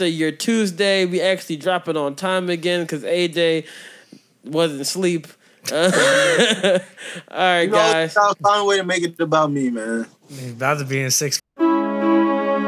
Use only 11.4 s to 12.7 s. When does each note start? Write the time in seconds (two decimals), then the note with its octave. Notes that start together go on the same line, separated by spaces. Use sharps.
11.60 G#3 C#4 E4
12.01 E4